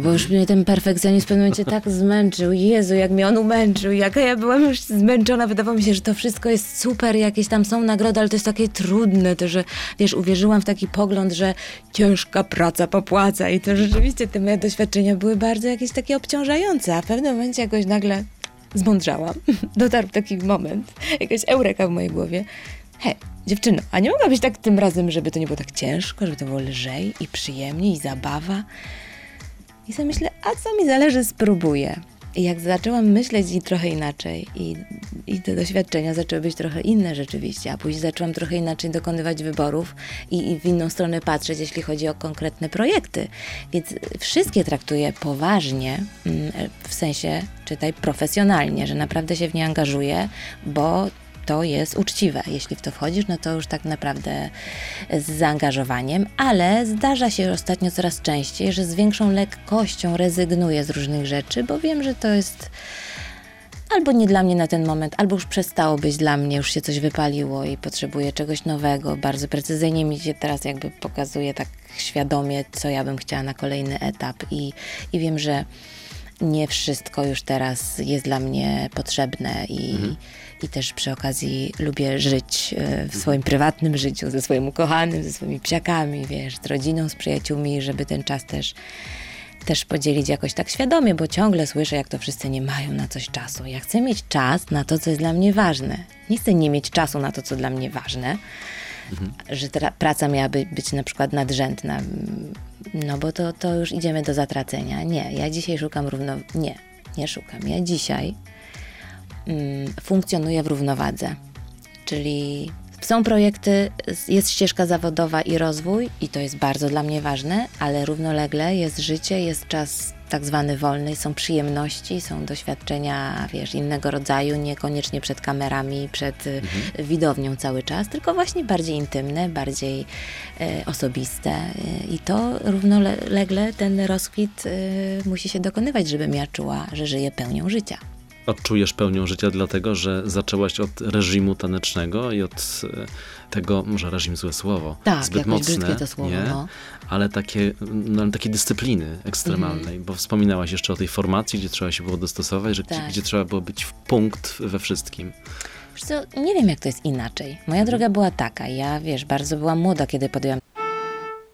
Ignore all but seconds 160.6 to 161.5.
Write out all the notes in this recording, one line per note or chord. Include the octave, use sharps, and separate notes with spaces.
A4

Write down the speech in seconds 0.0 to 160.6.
bo już mnie ten perfekcjonizm w pewnym momencie tak zmęczył. Jezu, jak mnie on umęczył, jaka ja byłam już zmęczona. Wydawało mi się, że to wszystko jest super, jakieś tam są nagrody, ale to jest takie trudne, to że, wiesz, uwierzyłam w taki pogląd, że ciężka praca popłaca i to rzeczywiście te moje doświadczenia były bardzo jakieś takie obciążające, a w pewnym momencie jakoś nagle zmądrzałam. Dotarł taki moment, jakaś eureka w mojej głowie. Hej, dziewczyno, a nie mogłabyś tak tym razem, żeby to nie było tak ciężko, żeby to było lżej i przyjemniej i zabawa? I sobie myślę, a co mi zależy, spróbuję. I jak zaczęłam myśleć i trochę inaczej, i, i te doświadczenia zaczęły być trochę inne rzeczywiście, a później zaczęłam trochę inaczej dokonywać wyborów i, i w inną stronę patrzeć, jeśli chodzi o konkretne projekty. Więc wszystkie traktuję poważnie, mm, w sensie czytaj profesjonalnie, że naprawdę się w nie angażuję, bo to jest uczciwe. Jeśli w to wchodzisz, no to już tak naprawdę z zaangażowaniem, ale zdarza się ostatnio coraz częściej, że z większą lekkością rezygnuję z różnych rzeczy, bo wiem, że to jest albo nie dla mnie na ten moment, albo już przestało być dla mnie, już się coś wypaliło i potrzebuję czegoś nowego. Bardzo precyzyjnie mi się teraz jakby pokazuje tak świadomie, co ja bym chciała na kolejny etap i, i wiem, że nie wszystko już teraz jest dla mnie potrzebne i, mhm. i też przy okazji lubię żyć e, w swoim prywatnym życiu, ze swoim ukochanym, ze swoimi psiakami, wiesz, z rodziną, z przyjaciółmi, żeby ten czas też też podzielić jakoś tak świadomie, bo ciągle słyszę, jak to wszyscy nie mają na coś czasu. Ja chcę mieć czas na to, co jest dla mnie ważne. Nie chcę nie mieć czasu na to, co dla mnie ważne, mhm. że praca miałaby być na przykład nadrzędna, no bo to, to już idziemy do zatracenia. Nie, ja dzisiaj szukam równo... Nie, nie szukam. Ja dzisiaj mm, funkcjonuję w równowadze, czyli są projekty, jest ścieżka zawodowa i rozwój, i to jest bardzo dla mnie ważne, ale równolegle jest życie, jest czas tak zwany wolny, są przyjemności, są doświadczenia, wiesz, innego rodzaju, niekoniecznie przed kamerami, przed y, mhm. widownią cały czas, tylko właśnie bardziej intymne, bardziej e, osobiste. Y, I to równolegle ten rozkwit e, musi się dokonywać, żebym ja czuła, że żyję pełnią życia odczujesz pełnią życia, dlatego że zaczęłaś od reżimu tanecznego i od e, tego, może reżim złe słowo, tak, zbyt mocne, to słowo, nie? No. ale takie, no, takiej dyscypliny ekstremalnej, mm. bo wspominałaś jeszcze o tej formacji, gdzie trzeba się było dostosować, że tak. gdzie, gdzie trzeba było być w punkt we wszystkim. Wiesz co, nie wiem, jak to jest inaczej. Moja droga była taka. Ja, wiesz, bardzo byłam młoda, kiedy podjęłam